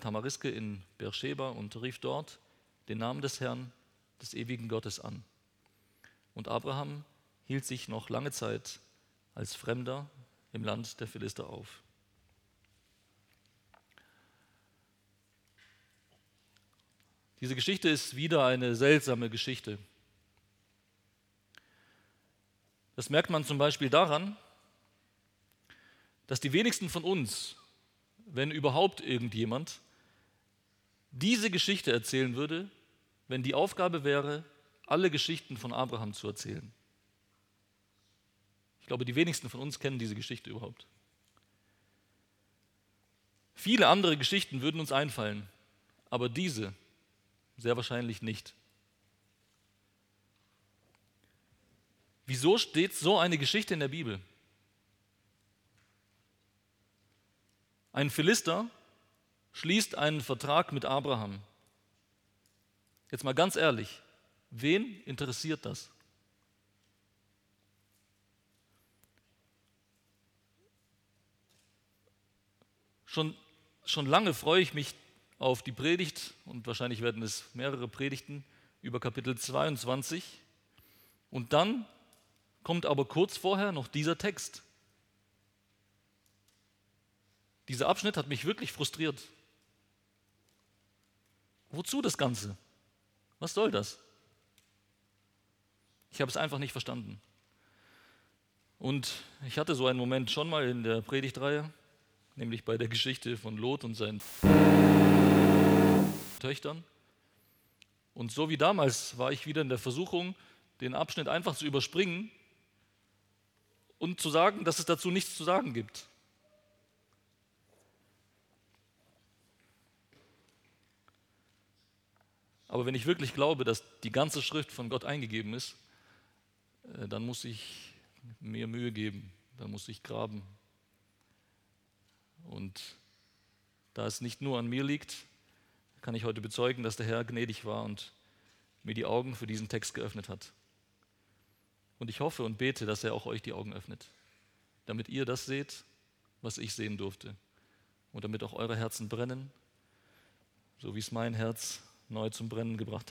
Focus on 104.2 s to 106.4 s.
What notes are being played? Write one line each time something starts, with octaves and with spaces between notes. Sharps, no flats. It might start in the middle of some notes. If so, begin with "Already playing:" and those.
G2 D#3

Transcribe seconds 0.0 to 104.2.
Tamariske in Beersheba und rief dort den Namen des Herrn, des ewigen Gottes an. Und Abraham hielt sich noch lange Zeit als Fremder im Land der Philister auf. Diese Geschichte ist wieder eine seltsame Geschichte. Das merkt man zum Beispiel daran, dass die wenigsten von uns wenn überhaupt irgendjemand diese Geschichte erzählen würde, wenn die Aufgabe wäre, alle Geschichten von Abraham zu erzählen. Ich glaube, die wenigsten von uns kennen diese Geschichte überhaupt. Viele andere Geschichten würden uns einfallen, aber diese sehr wahrscheinlich nicht. Wieso steht so eine Geschichte in der Bibel? Ein Philister schließt einen Vertrag mit Abraham. Jetzt mal ganz ehrlich, wen interessiert das? Schon, schon lange freue ich mich auf die Predigt und wahrscheinlich werden es mehrere Predigten über Kapitel 22. Und dann kommt aber kurz vorher noch dieser Text. Dieser Abschnitt hat mich wirklich frustriert. Wozu das Ganze? Was soll das? Ich habe es einfach nicht verstanden. Und ich hatte so einen Moment schon mal in der Predigtreihe, nämlich bei der Geschichte von Lot und seinen